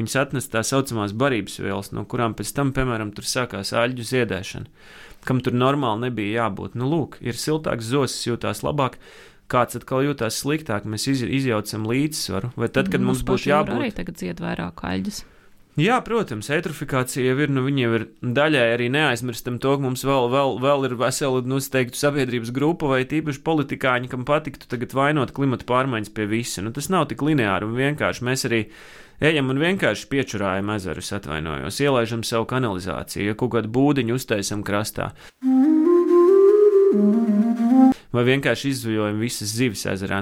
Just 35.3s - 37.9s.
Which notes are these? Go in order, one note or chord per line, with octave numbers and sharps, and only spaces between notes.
C4
D#4
F4
F4
G4
G#4
G4
G#3
A#3
G#3
A#3
A#3
C4